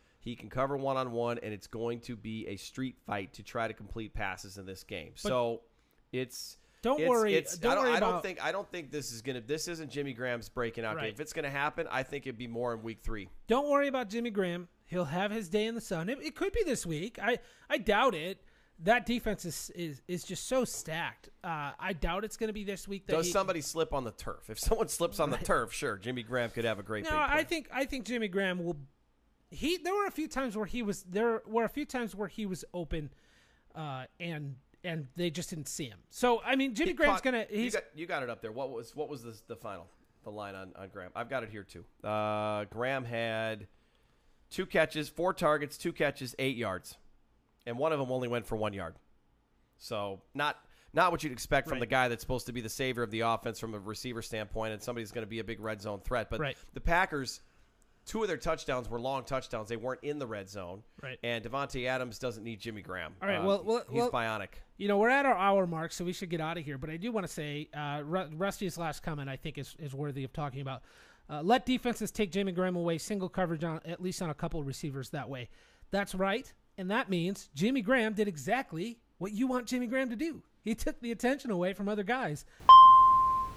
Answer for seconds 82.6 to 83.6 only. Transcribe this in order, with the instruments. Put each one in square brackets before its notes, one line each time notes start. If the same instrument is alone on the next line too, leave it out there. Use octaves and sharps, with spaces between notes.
[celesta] C6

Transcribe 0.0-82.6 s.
He can cover one on one, and it's going to be a street fight to try to complete passes in this game. so it's Don't it's- worry- It's, don't I don't, worry I don't about- think I don't think this is gonna. This isn't Jimmy Graham's breaking out game. If it's gonna happen, I think it'd be more in week three. don't worry about Jimmy Graham. He'll have his day in the sun. It, it could be this week. I I doubt it. That defense is is, is just so stacked. Uh, I doubt it's going to be this week. That Does he- somebody slip on the turf? If someone slips on the turf, sure, Jimmy Graham could have a great. No, I think I think Jimmy Graham will. He there were a few times where he was there were a few times where he was open, uh, and and they just didn't see him. So I mean, Jimmy He Graham's caught- gonna You he's got, you got it up there. What was what was the the final the line on on Graham? I've got it here too. Uh, Graham had two catches, four targets, two catches, eight yards, and one of them only went for one yard. So not not what you'd expect from Right. the guy that's supposed to be the savior of the offense from a receiver standpoint, and somebody's going to be a big red zone threat. But Right. the Packers. Two of their touchdowns were long touchdowns. They weren't in the red zone. Right. And Davante Adams doesn't need Jimmy Graham. All right, Uh, well- well- he's well- bionic. you know we're at our hour mark, so we should get out of here. But I do want to say, uh, Rusty's last comment I think is is worthy of talking about. Uh, let defenses take Jimmy Graham away, single coverage on at least on a couple of receivers that way. That's right, and that means Jimmy Graham did exactly what you want Jimmy Graham to do. He took the attention away from other guys,